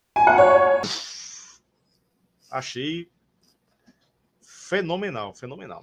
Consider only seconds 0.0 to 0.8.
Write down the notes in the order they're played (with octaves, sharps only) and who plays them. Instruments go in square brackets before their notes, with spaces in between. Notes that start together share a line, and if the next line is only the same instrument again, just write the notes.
[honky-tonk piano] G#5
F#5
C#5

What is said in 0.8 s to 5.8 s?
achei fenomenal, fenomenal.